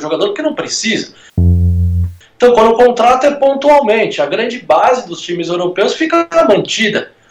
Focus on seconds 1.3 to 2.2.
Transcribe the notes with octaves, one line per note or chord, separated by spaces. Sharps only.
F2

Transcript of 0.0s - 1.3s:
jogador porque não precisa.